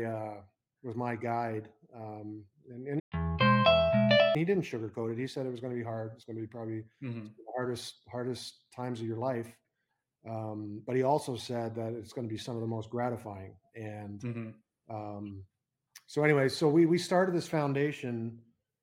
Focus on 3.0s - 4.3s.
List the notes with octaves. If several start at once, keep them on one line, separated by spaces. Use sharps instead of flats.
E2
B2 G#3 C5
E2 E5
B2 G#3
D5
E5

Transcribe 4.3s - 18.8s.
he didn't sugarcoat it. He said it was going to be hard. It's going to be probably mm-hmm. the hardest hardest times of your life. Um, but he also said that it's going to be some of the most gratifying. And mm-hmm. um, so anyway, so we we started this foundation,